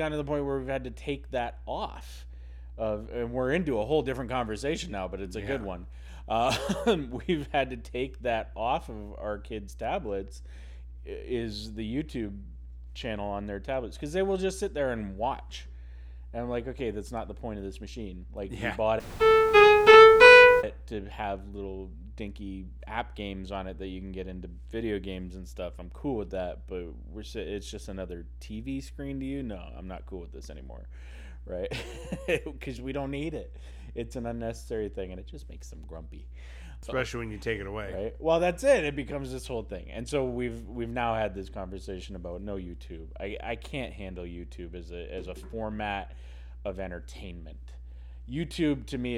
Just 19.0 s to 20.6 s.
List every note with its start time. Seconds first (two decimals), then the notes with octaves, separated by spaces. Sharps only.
19.20 A4
19.53 G#4
19.87 A4
20.20 B4